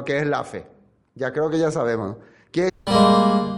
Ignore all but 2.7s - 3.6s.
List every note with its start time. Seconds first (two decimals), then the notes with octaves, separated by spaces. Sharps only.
2.87 G3
2.90 A#3
2.94 G#3